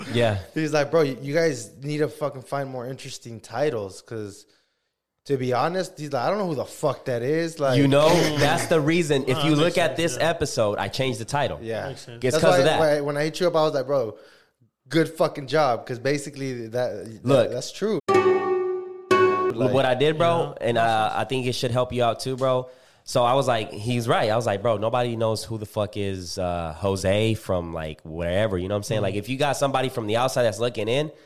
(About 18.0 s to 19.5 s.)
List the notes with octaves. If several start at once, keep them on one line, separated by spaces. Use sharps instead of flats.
G4
F#4
F#4